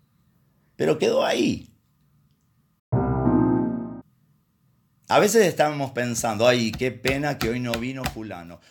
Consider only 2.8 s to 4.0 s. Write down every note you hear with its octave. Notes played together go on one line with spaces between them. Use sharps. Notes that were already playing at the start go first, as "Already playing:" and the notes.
C2 C3 G3
A#2 F3 C4 D#4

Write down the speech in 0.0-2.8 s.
Pero quedó ahí.